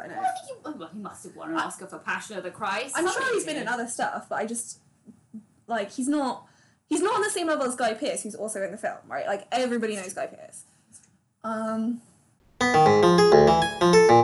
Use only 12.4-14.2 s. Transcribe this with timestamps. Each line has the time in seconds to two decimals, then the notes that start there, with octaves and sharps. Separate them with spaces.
12.61 B3
12.74 D#3
12.86 G#2
13.03 F3
13.18 G#4
13.32 D2
13.48 E3
13.62 G#5
13.81 F3
13.93 A4
14.09 A#2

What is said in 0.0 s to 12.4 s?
that I know. Well, I think he, well, he must have won an Oscar for Passion of the Christ. I'm not sure he's been in other stuff, but I just like he's not he's not on the same level as Guy Pearce, who's also in the film, right? Like everybody knows Guy Pearce. Um,